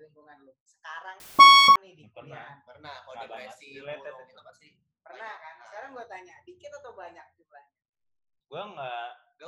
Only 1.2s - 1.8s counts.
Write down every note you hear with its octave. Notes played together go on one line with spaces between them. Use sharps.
C#6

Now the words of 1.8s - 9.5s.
nih di Pernah. kuliah pernah kalau Nggak depresi murung, itu. pasti pernah kan sekarang gue tanya dikit atau banyak jumlahnya Gue nggak, gue